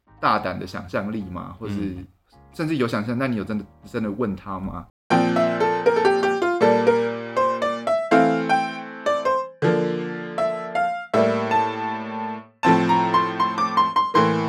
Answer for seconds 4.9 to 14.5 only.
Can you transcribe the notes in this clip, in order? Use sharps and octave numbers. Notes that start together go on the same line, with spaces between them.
A#2 F3 C4 G5
E5
A4
A#4
A4
G4
G4
F4
A#2 G3 A#3 A4
A#4
C5
D5
E5
E3 A3 C4 F5
G5
D5
C5
D3 F3 A#3
E5
F5
A2 G3 A#3 E5
A5
A2 F3 C4 A5
A#5
C6
C6
D6
C6
C6
A2 E3 A#3 C6